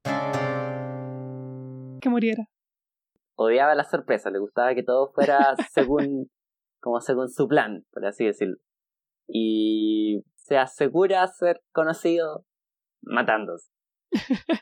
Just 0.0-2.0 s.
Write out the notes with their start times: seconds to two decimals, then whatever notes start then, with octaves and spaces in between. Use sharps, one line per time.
0.05 C#3 G#3 D4 D5 E5 A5
0.33 C3 G4 D5 F5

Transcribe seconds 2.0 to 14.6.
que muriera. Odiaba la sorpresa, le gustaba que todo fuera según, como según su plan, por así decirlo. Y se asegura ser conocido matándose.